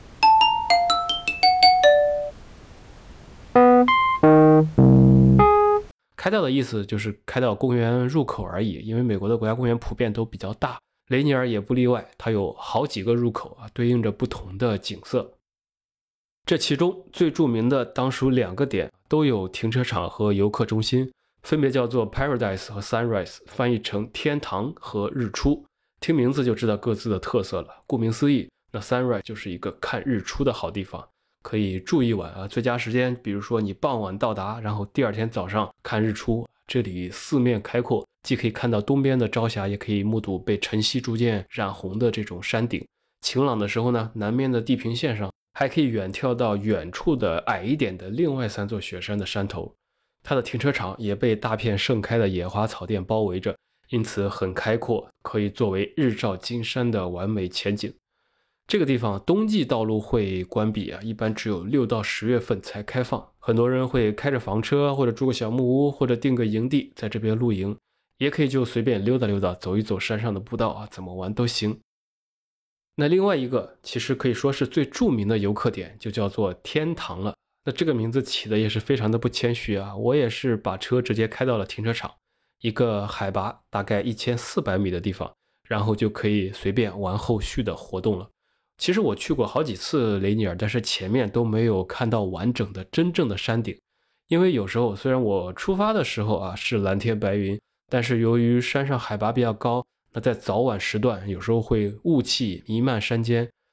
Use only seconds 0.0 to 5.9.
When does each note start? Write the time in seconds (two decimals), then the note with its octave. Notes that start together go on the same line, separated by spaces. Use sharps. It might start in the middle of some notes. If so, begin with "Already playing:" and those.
0.23 A5
0.41 A#5
0.70 F5
0.90 E6
1.09 G7
1.28 E7
1.43 F#5
1.63 F#5
1.84 D5
3.56 B3
3.88 C6
4.23 D#3
4.78 C2
5.39 G#4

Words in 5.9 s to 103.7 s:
开到的意思就是开到公园入口而已，因为美国的国家公园普遍都比较大，雷尼尔也不例外，它有好几个入口啊，对应着不同的景色。这其中最著名的当属两个点，都有停车场和游客中心，分别叫做 Paradise 和 Sunrise，翻译成天堂和日出。听名字就知道各自的特色了。顾名思义，那 Sunrise 就是一个看日出的好地方，可以住一晚啊。最佳时间，比如说你傍晚到达，然后第二天早上看日出。这里四面开阔，既可以看到东边的朝霞，也可以目睹被晨曦逐渐染红的这种山顶。晴朗的时候呢，南面的地平线上。还可以远眺到远处的矮一点的另外三座雪山的山头，它的停车场也被大片盛开的野花草甸包围着，因此很开阔，可以作为日照金山的完美前景。这个地方冬季道路会关闭啊，一般只有六到十月份才开放。很多人会开着房车，或者住个小木屋，或者订个营地在这边露营，也可以就随便溜达溜达，走一走山上的步道啊，怎么玩都行。那另外一个其实可以说是最著名的游客点，就叫做天堂了。那这个名字起的也是非常的不谦虚啊！我也是把车直接开到了停车场，一个海拔大概一千四百米的地方，然后就可以随便玩后续的活动了。其实我去过好几次雷尼尔，但是前面都没有看到完整的真正的山顶，因为有时候虽然我出发的时候啊是蓝天白云，但是由于山上海拔比较高，那在早晚时段有时候会雾气弥漫山间。